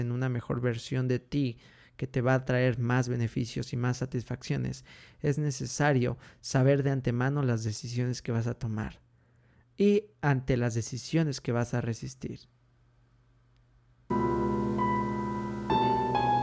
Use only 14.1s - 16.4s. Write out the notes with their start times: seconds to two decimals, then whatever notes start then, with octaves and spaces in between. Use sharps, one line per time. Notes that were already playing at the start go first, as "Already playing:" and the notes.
Already playing: C#2 B2 G3 B5
14.78 B5
15.70 C2 B2 G3 A5
16.15 G#5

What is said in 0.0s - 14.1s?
en una mejor versión de ti que te va a traer más beneficios y más satisfacciones, es necesario saber de antemano las decisiones que vas a tomar y ante las decisiones que vas a resistir.